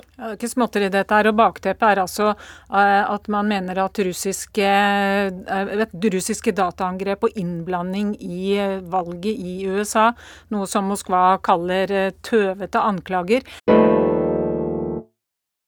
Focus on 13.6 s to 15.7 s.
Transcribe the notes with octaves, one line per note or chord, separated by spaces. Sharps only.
D#2 F3 G3 A3 D#4 B4